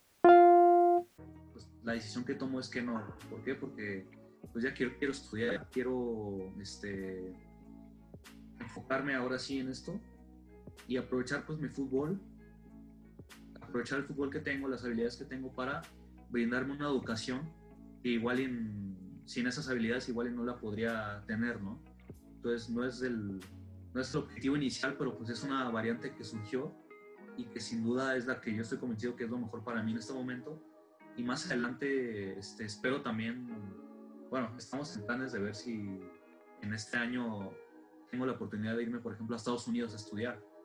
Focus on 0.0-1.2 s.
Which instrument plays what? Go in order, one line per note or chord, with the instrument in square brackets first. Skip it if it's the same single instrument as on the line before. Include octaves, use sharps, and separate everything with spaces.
[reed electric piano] F4 F5